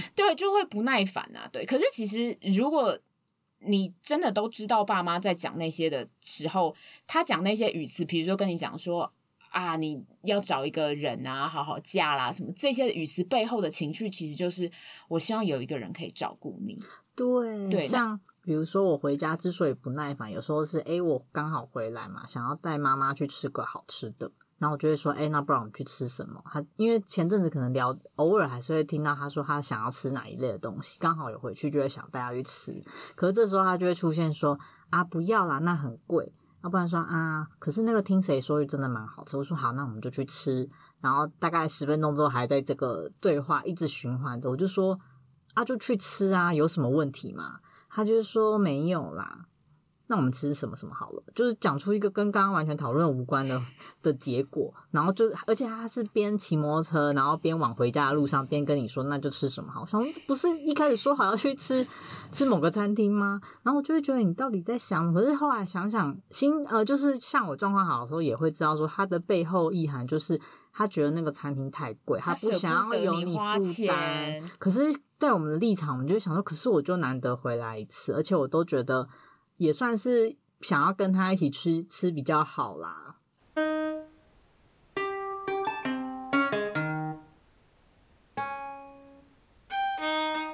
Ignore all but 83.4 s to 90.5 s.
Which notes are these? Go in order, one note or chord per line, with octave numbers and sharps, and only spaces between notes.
D#4
G4
G4
A5
C4
C#4
G#3
D#3
C#4
G5
D#4